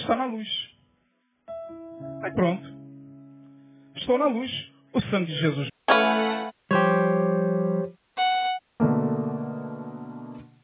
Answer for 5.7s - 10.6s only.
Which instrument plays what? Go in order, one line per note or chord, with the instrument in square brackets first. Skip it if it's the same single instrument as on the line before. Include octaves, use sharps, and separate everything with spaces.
[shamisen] E3 C#4 E4 [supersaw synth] A3 F#5 [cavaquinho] B4 F5 G#5
[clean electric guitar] F3 G3 [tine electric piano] G4 C5 C#5
[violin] F#5
[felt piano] B2 D3 A3 A#3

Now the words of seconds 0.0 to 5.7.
está na luz. Aí pronto. Estou na luz. O sangue de Jesus